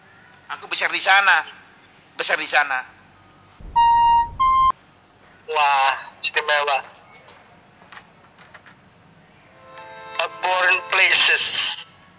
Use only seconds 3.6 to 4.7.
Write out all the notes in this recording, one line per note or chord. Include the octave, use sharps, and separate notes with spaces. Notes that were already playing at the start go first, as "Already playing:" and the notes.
A#5
C6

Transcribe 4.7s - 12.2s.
Wah, istimewa. Born places,